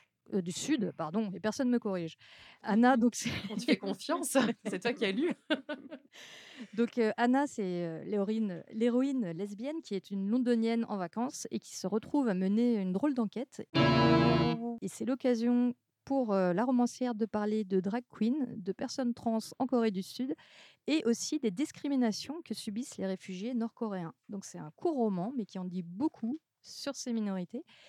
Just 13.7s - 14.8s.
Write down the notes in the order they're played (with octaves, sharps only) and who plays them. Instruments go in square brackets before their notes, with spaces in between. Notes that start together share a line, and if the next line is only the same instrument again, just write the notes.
[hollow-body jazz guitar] E2 C#3 [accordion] A#2 E4 [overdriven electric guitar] E3 [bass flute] A#3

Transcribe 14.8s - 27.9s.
Et c'est l'occasion pour euh, la romancière de parler de drag queen, de personnes trans en Corée du Sud et aussi des discriminations que subissent les réfugiés nord-coréens. Donc c'est un court roman, mais qui en dit beaucoup sur ces minorités